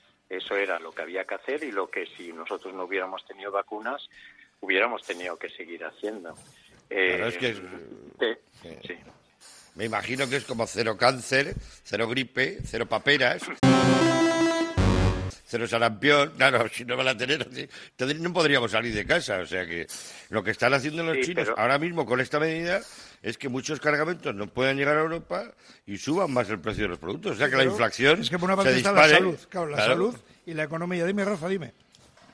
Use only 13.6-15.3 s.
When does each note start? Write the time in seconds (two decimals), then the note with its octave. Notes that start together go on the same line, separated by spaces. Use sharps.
13.63 C3 F#3 C4
14.01 E4
14.77 G1 F#2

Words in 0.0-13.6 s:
eso era lo que había que hacer y lo que si nosotros no hubiéramos tenido vacunas, hubiéramos tenido que seguir haciendo. es que sí. Me imagino que es como cero cáncer, cero gripe, cero paperas,